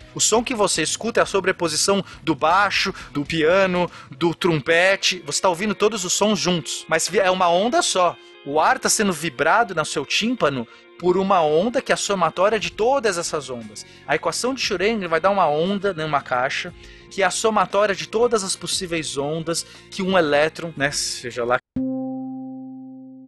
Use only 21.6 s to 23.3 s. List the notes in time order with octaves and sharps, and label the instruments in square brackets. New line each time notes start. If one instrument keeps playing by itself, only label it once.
[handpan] C4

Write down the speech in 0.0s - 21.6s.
O som que você escuta é a sobreposição do baixo, do piano, do trompete, você tá ouvindo todos os sons juntos, mas é uma onda só. O ar está sendo vibrado no seu tímpano por uma onda que é a somatória de todas essas ondas. A equação de Schrödinger vai dar uma onda numa caixa que é a somatória de todas as possíveis ondas que um elétron, né, seja lá